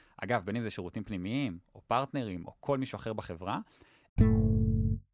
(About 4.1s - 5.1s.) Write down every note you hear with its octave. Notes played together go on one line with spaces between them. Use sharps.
F#1 A2 A3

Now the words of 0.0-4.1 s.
אגב, בין אם זה שירותים פנימיים, או partnerים, או כל מישהו אחר בחברה,